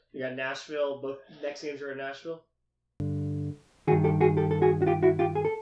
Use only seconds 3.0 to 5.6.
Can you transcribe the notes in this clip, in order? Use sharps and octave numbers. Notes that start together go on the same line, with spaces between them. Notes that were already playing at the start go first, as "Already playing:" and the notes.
Already playing: G2 D3
G2 D#3 F#4 G#4
G4 A4
F#4 G#4
G4 A4
A4
F#4 G#4
F#4
F4 G4
E4 F#4
F4 G4
G#4
A4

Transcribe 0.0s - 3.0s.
We got Nashville. Both next games are in Nashville.